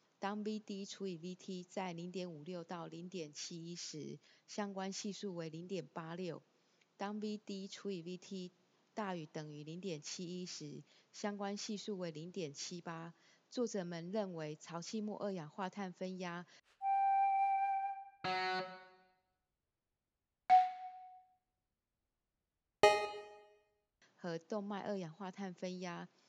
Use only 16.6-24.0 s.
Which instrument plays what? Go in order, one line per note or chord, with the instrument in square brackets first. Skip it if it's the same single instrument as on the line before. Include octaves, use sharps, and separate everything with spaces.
[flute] G5
[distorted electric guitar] F#3
[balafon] F#5
[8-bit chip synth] G#4 D#5 G#5